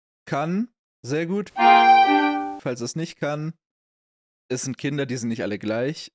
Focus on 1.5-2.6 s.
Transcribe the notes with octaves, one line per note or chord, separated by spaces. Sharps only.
A#3 F4 G#4 G5
D4 G4